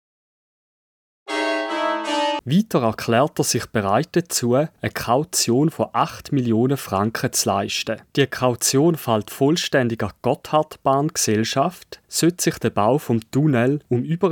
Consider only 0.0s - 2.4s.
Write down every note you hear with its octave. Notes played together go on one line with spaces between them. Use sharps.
D#4 G4 G#4 C#5 E5
A3 D#4 E4
D4 D#4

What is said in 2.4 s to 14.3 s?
Weiter erklärt er sich bereit dazu, eine Kaution von 8 Millionen Franken zu leisten. Die Kaution fällt vollständig an die Gotthardbahn-Gesellschaft, sollte sich der Bau vom Tunnel um über